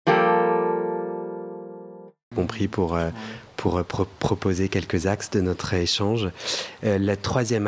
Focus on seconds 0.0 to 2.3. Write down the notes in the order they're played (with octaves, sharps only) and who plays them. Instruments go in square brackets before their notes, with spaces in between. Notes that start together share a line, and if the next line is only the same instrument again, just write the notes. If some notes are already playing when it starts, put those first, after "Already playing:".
[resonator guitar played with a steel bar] F3 G3 A#3 G4 A4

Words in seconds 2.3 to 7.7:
compris, pour, euh, pour euh, proposer quelques axes de notre échange. Euh, le troisième